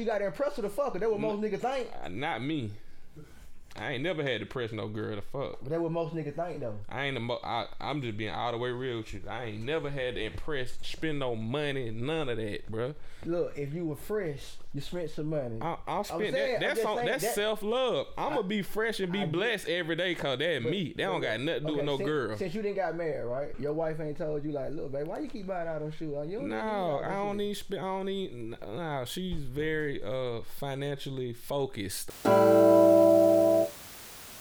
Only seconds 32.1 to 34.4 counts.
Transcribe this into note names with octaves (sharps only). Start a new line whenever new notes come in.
A2 G3 E4